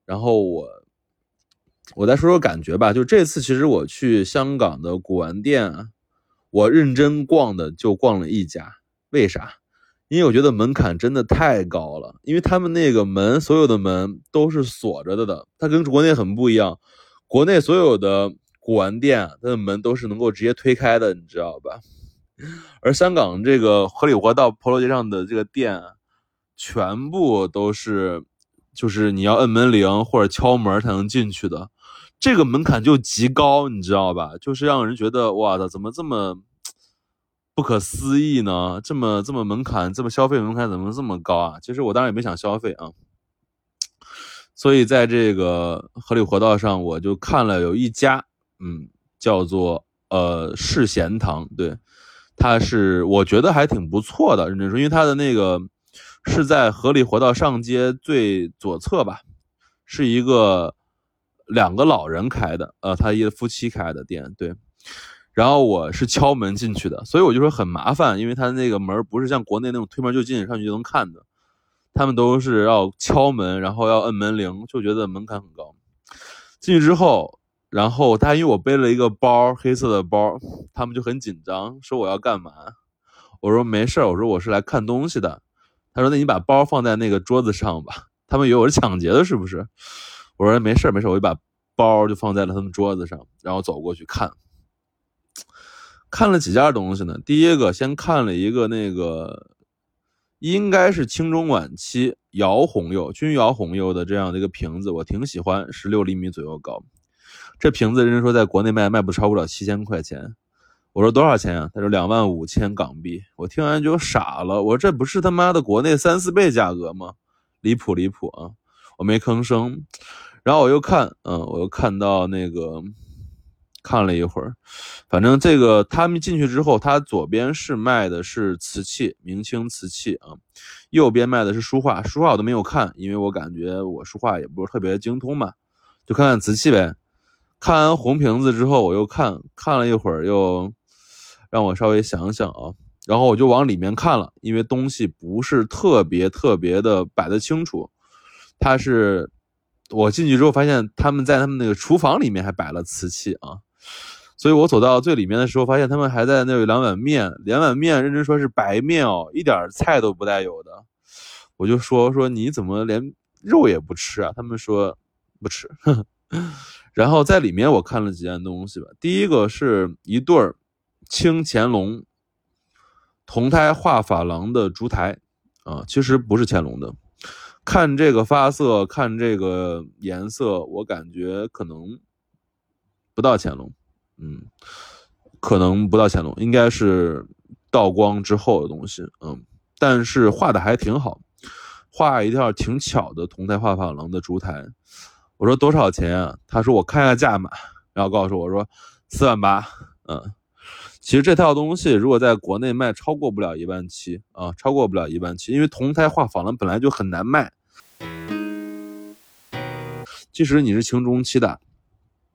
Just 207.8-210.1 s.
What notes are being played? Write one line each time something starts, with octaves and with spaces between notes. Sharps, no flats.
E2 G#2 E3
G#3 D#4
D#2 B2 D#3 B3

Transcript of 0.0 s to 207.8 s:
然后我，我再说说感觉吧。就这次，其实我去香港的古玩店，我认真逛的就逛了一家。为啥？因为我觉得门槛真的太高了，因为他们那个门，所有的门都是锁着的的，它跟国内很不一样。国内所有的古玩店，它的门都是能够直接推开的，你知道吧？而香港这个合理活道婆罗街上的这个店，全部都是，就是你要摁门铃或者敲门才能进去的，这个门槛就极高，你知道吧？就是让人觉得，哇的，怎么这么？不可思议呢，这么这么门槛，这么消费门槛怎么这么高啊？其实我当然也没想消费啊，所以在这个合理活道上，我就看了有一家，嗯，叫做呃世贤堂，对，它是我觉得还挺不错的，认真说，因为它的那个是在合理活道上街最左侧吧，是一个两个老人开的，呃，他一夫妻开的店，对。然后我是敲门进去的，所以我就说很麻烦，因为他那个门不是像国内那种推门就进，上去就能看的，他们都是要敲门，然后要摁门铃，就觉得门槛很高。进去之后，然后他因为我背了一个包，黑色的包，他们就很紧张，说我要干嘛？我说没事我说我是来看东西的。他说那你把包放在那个桌子上吧，他们以为我是抢劫的，是不是？我说没事没事我就把包就放在了他们桌子上，然后走过去看。看了几件东西呢？第一个先看了一个那个，应该是清中晚期窑红釉、钧窑红釉的这样的一个瓶子，我挺喜欢，十六厘米左右高。这瓶子人家说在国内卖卖不超不了七千块钱，我说多少钱啊？他说两万五千港币。我听完就傻了，我说这不是他妈的国内三四倍价格吗？离谱离谱啊！我没吭声。然后我又看，嗯，我又看到那个。看了一会儿，反正这个他们进去之后，他左边是卖的是瓷器，明清瓷器啊，右边卖的是书画，书画我都没有看，因为我感觉我书画也不是特别精通嘛，就看看瓷器呗。看完红瓶子之后，我又看看了一会儿，又让我稍微想想啊，然后我就往里面看了，因为东西不是特别特别的摆得清楚，他是我进去之后发现他们在他们那个厨房里面还摆了瓷器啊。所以我走到最里面的时候，发现他们还在那有两碗面，两碗面认真说是白面哦，一点菜都不带有的。我就说说你怎么连肉也不吃啊？他们说不吃。然后在里面我看了几样东西吧，第一个是一对儿清乾隆铜胎画珐琅的烛台啊，其实不是乾隆的。看这个发色，看这个颜色，我感觉可能不到乾隆，嗯，可能不到乾隆，应该是道光之后的东西，嗯，但是画的还挺好，画一条挺巧的铜台画珐琅的烛台。我说多少钱啊？他说我看下价码，然后告诉我说四万八，嗯。其实这套东西如果在国内卖，超过不了一万七啊，超过不了一万七，因为铜胎画珐琅本来就很难卖，